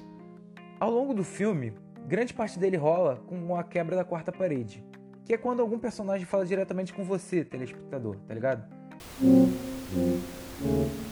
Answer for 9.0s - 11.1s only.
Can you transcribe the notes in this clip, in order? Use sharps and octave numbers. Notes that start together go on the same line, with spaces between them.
A#2 F#3 C4
F#2 F3 C4
D#2 C#3 A3 C#4